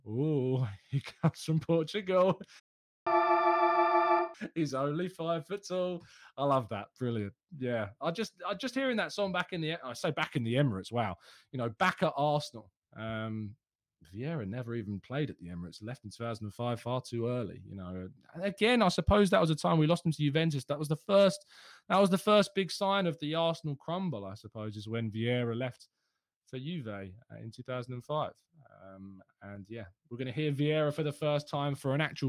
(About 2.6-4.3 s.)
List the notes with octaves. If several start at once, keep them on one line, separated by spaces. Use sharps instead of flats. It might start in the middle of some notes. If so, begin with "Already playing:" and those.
F4 E5 A5 D6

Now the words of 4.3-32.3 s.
He's only five foot tall. I love that. Brilliant. Yeah. I just I just hearing that song back in the I say back in the Emirates. Wow. You know, back at Arsenal. Um, Vieira never even played at the Emirates, left in 2005 far too early. You know, again, I suppose that was a time we lost him to Juventus. That was the first, that was the first big sign of the Arsenal crumble, I suppose, is when Vieira left for Juve uh, in 2005. Um, and yeah, we're going to hear Vieira for the first time for an actual